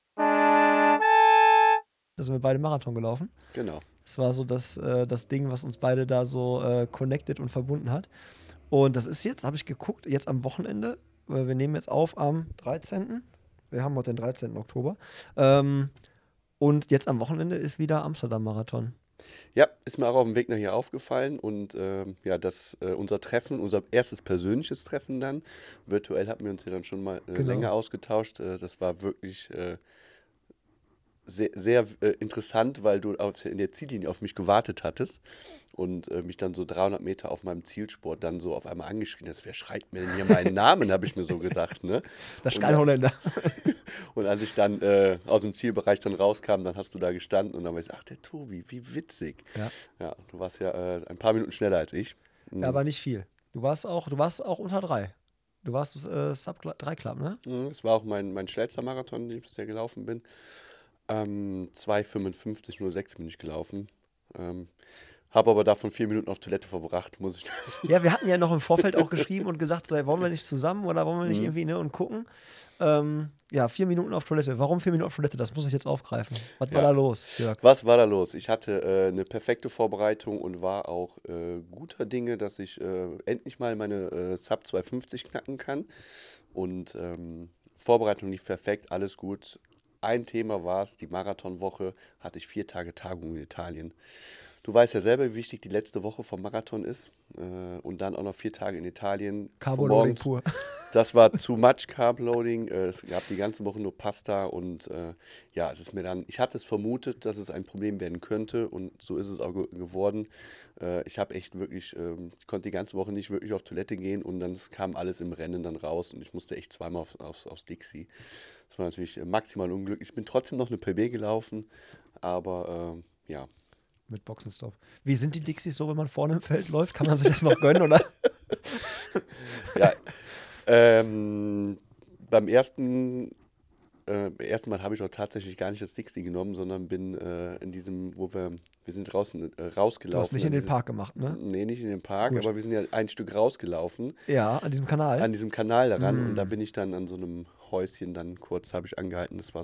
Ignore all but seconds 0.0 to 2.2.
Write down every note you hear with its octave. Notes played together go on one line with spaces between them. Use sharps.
G#3 D4 A5
A4 G#5 A5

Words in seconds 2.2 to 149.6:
Da sind wir beide Marathon gelaufen. Genau. Das war so das, äh, das Ding, was uns beide da so äh, connected und verbunden hat. Und das ist jetzt, habe ich geguckt, jetzt am Wochenende. Weil wir nehmen jetzt auf am 13. Wir haben heute den 13. Oktober. Ähm, und jetzt am Wochenende ist wieder Amsterdam-Marathon. Ja, ist mir auch auf dem Weg nach hier aufgefallen und ähm, ja, das äh, unser Treffen, unser erstes persönliches Treffen dann. Virtuell hatten wir uns ja dann schon mal äh, Genau. länger ausgetauscht. Äh, das war wirklich äh, sehr, sehr äh, interessant, weil du auf, in der Ziellinie auf mich gewartet hattest und äh, mich dann so 300 Meter auf meinem Zielsport dann so auf einmal angeschrien hast. Wer schreit mir denn hier meinen Namen, habe ich mir so gedacht. Ne? Der Und- Steinholländer. Und als ich dann äh, aus dem Zielbereich dann rauskam, dann hast du da gestanden und dann war ich, so, ach der Tobi, wie witzig. Ja. Ja, du warst ja äh, ein paar Minuten schneller als ich. Mhm. Ja, aber nicht viel. Du warst auch, du warst auch unter drei. Du warst äh, Sub 3 Club, ne? Mhm, Es war auch mein, mein schnellster Marathon, den ich bisher gelaufen bin. Ähm, 2,55,06 bin ich gelaufen. Ähm, habe aber davon vier Minuten auf Toilette verbracht, muss ich. Ja, wir hatten ja noch im Vorfeld auch geschrieben und gesagt, so, ey, wollen wir nicht zusammen oder wollen wir nicht irgendwie ne, und gucken. Ähm, ja, vier Minuten auf Toilette. Warum vier Minuten auf Toilette? Das muss ich jetzt aufgreifen. Was war Ja. da los, Jörg? Was war da los? Ich hatte äh, eine perfekte Vorbereitung und war auch äh, guter Dinge, dass ich äh, endlich mal meine äh, Sub 250 knacken kann. Und ähm, Vorbereitung lief perfekt, alles gut. Ein Thema war es, die Marathonwoche hatte ich vier Tage Tagung in Italien. Du weißt ja selber, wie wichtig die letzte Woche vom Marathon ist. Äh, und dann auch noch vier Tage in Italien. Carboloading pur. das war too much Carb-Loading. Äh, Es gab die ganze Woche nur Pasta und äh, ja, es ist mir dann, ich hatte es vermutet, dass es ein Problem werden könnte und so ist es auch ge geworden. Äh, ich habe echt wirklich, ähm, ich konnte die ganze Woche nicht wirklich auf Toilette gehen und dann kam alles im Rennen dann raus und ich musste echt zweimal auf, aufs, aufs Dixie. Das war natürlich äh, maximal unglücklich. Ich bin trotzdem noch eine PB gelaufen, aber ähm, ja, Mit Boxenstopp. Wie sind die Dixies so, wenn man vorne im Feld läuft? Kann man sich das noch gönnen, oder? Ja, ähm, beim ersten äh, erstmal habe ich auch tatsächlich gar nicht das Dixie genommen, sondern bin äh, in diesem, wo wir, wir sind draußen äh, rausgelaufen. Du hast nicht in den Park gemacht, ne? Nee, nicht in den Park, Gut. aber wir sind ja ein Stück rausgelaufen Ja, an diesem Kanal. an diesem Kanal daran und Mm. da bin ich dann an so einem Häuschen dann kurz, habe ich angehalten, das war